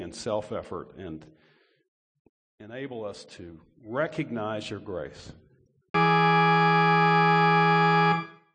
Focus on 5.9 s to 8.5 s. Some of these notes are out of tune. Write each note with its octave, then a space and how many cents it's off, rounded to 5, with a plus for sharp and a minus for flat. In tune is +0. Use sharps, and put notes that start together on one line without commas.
E3 +0 G#4 +0 D6 +0